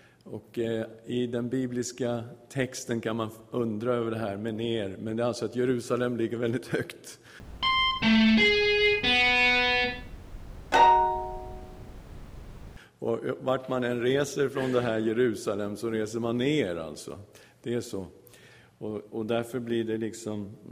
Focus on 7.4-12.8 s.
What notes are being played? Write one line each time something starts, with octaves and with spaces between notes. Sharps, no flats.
C6
A3
G#4
B3
G#3 F#4 A#5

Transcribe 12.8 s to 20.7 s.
Och vart man än reser från det här Jerusalem så reser man ner alltså. Det är så. Och, och, därför blir det liksom,